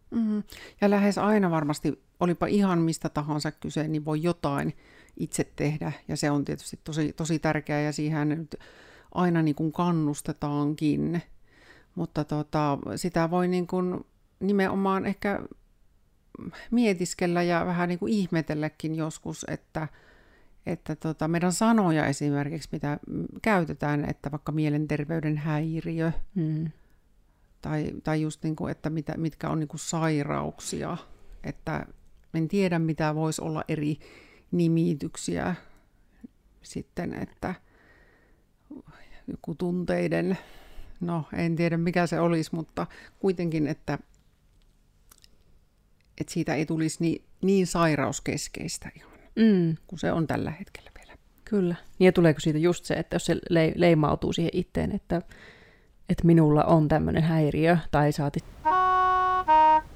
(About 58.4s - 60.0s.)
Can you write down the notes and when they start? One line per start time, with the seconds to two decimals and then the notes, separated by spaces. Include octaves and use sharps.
58.65 D#4
58.70 F#4
59.48 D#4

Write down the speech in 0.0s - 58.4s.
Mm-hmm. Ja lähes aina varmasti, olipa ihan mistä tahansa kyse, niin voi jotain itse tehdä. Ja se on tietysti tosi, tosi tärkeää ja siihen nyt aina niin kuin kannustetaankin. Mutta tota, sitä voi niin kuin nimenomaan ehkä mietiskellä ja vähän niin kuin ihmetelläkin joskus, että– että tota, meidän sanoja esimerkiksi, mitä käytetään, että vaikka mielenterveyden häiriö, hmm. Tai, tai just niin kuin, että mitä, mitkä on niin kuin sairauksia, että en tiedä, mitä voisi olla eri nimityksiä sitten, että joku tunteiden, no en tiedä mikä se olisi, mutta kuitenkin, että, että siitä ei tulisi niin, niin sairauskeskeistä ihan mm. kun se on tällä hetkellä vielä. Kyllä. Niin ja tuleeko siitä just se, että jos se leimautuu siihen itteen, että, että minulla on tämmöinen häiriö, tai saati